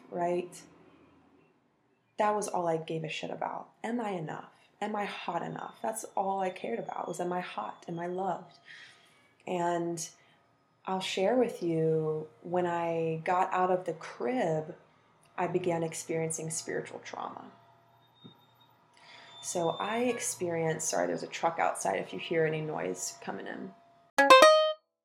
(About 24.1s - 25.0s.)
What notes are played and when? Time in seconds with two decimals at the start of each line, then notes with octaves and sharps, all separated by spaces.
24.18 C#4
24.30 C5
24.42 D#5